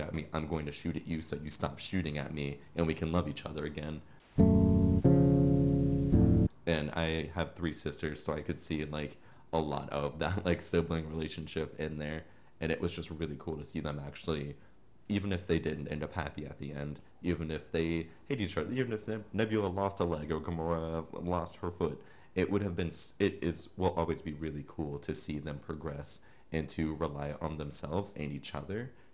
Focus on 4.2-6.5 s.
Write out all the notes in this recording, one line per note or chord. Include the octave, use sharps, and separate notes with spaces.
D#1 F#2 A3
E1 C#3 F3
D1 F2 A2 D3